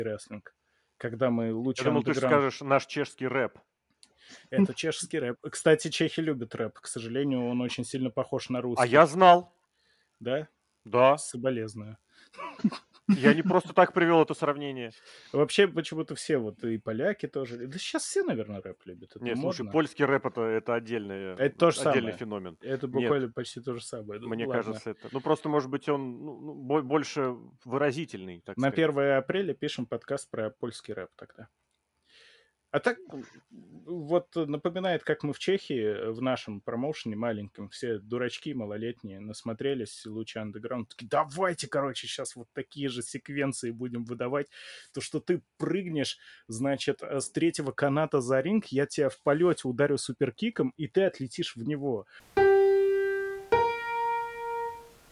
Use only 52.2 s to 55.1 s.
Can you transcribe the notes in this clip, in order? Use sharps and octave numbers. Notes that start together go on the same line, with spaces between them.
G4
A#4